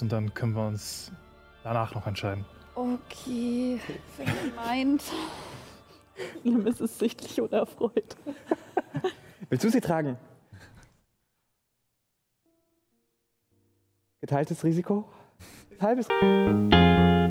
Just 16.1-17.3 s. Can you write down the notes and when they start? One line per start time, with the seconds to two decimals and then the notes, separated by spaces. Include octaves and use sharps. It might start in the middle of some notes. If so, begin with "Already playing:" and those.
Already playing: G4 A#4
16.22 G3
16.47 G#2
16.72 F2 F4 G#4
16.97 F2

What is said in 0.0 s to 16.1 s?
und dann können wir uns danach noch entscheiden. Okay, wenn ihr Limis ist sichtlich unerfreut. Willst du sie tragen? Geteiltes Risiko? Halbes